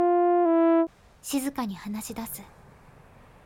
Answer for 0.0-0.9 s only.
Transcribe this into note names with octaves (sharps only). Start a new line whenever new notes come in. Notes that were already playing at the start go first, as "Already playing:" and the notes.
Already playing: F4
E4